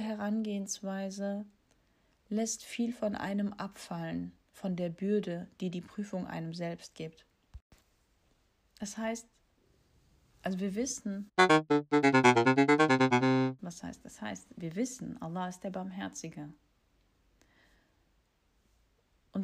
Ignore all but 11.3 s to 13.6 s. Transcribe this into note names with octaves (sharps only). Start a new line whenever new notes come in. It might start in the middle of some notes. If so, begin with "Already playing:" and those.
F#3
D#3
D3
D3
C#3
C3
B2
A#2
C3
C#3
D3
D#3
C3
C3
B2
C3